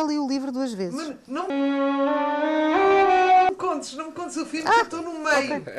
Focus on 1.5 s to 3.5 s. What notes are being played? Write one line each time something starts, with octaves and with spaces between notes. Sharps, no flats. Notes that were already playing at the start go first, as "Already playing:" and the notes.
Already playing: C#4
D4
D#4
G4
F#4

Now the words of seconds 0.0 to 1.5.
li o livro duas vezes. Mas não